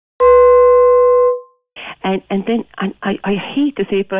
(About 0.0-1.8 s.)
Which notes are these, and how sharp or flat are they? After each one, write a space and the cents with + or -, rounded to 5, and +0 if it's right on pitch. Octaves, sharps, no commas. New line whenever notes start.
B4 +0 C6 +5